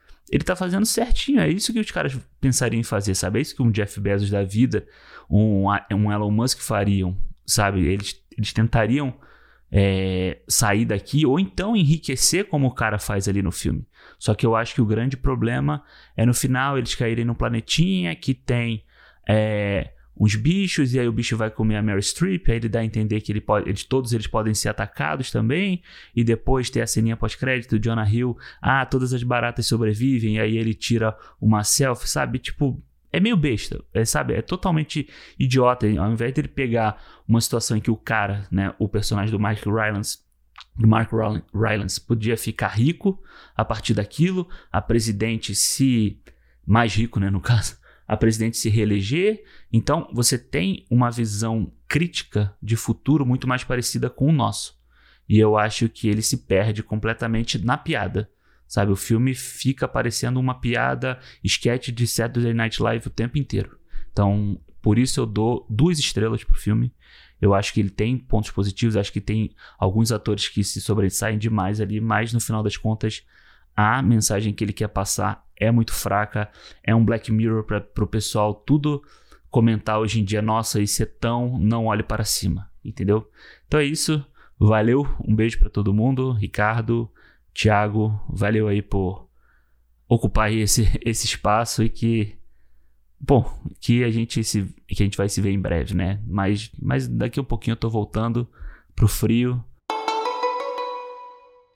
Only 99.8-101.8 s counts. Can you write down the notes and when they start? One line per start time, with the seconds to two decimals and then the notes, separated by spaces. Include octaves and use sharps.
99.90 A4
100.08 A4
100.25 B4
100.43 B4
100.60 C#5
100.78 B4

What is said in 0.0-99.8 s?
ele tá fazendo certinho. É isso que os caras pensariam em fazer, sabe? É isso que um Jeff Bezos da vida, um, um Elon Musk fariam, sabe? Eles, eles tentariam é, sair daqui ou então enriquecer como o cara faz ali no filme. Só que eu acho que o grande problema é no final eles caírem num planetinha que tem é, uns bichos e aí o bicho vai comer a Mary Streep, aí ele dá a entender que ele pode, eles, todos eles podem ser atacados também e depois ter a ceninha pós-crédito Jonah Hill, ah, todas as baratas sobrevivem e aí ele tira uma selfie, sabe? Tipo, é meio besta, é, sabe? É totalmente idiota. Ao invés de ele pegar uma situação em que o cara, né, o personagem do Mike Rylance, do Mark Rylan- Rylance, podia ficar rico a partir daquilo, a presidente se mais rico, né, no caso, a presidente se reeleger. Então, você tem uma visão crítica de futuro muito mais parecida com o nosso. E eu acho que ele se perde completamente na piada. Sabe, o filme fica parecendo uma piada sketch de Saturday Night Live o tempo inteiro. Então, por isso eu dou duas estrelas pro filme. Eu acho que ele tem pontos positivos, acho que tem alguns atores que se sobressaem demais ali, mas no final das contas, a mensagem que ele quer passar é muito fraca. É um Black Mirror para pro pessoal tudo comentar hoje em dia, nossa, isso é tão, não olhe para cima, entendeu? Então é isso. Valeu, um beijo para todo mundo, Ricardo, Thiago, valeu aí por ocupar esse, esse espaço e que bom, que a gente se que a gente vai se ver em breve, né? Mas mas daqui a um pouquinho eu tô voltando pro frio,